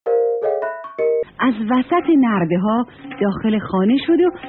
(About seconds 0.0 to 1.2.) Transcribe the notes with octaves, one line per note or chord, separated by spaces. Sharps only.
G4 A#4 C5 D5 F5
G#4 A4 C#5 D#5 F5 G5
E5 B5 F#6
C#6
G4 A#4 D#5 C#7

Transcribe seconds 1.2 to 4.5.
از وسط نرده ها داخل خانه شد و